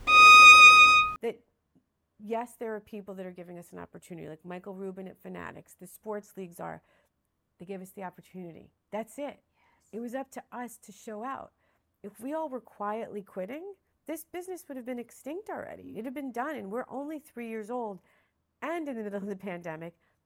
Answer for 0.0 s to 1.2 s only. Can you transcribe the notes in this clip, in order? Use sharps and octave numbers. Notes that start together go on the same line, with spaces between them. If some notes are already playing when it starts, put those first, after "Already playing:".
D#6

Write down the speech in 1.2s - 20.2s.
that yes, there are people that are giving us an opportunity, like Michael Rubin at Fanatics, the sports leagues are. They give us the opportunity. That's it. Yes. It was up to us to show out. If we all were quietly quitting, this business would have been extinct already. It'd have been done, and we're only three years old and in the middle of the pandemic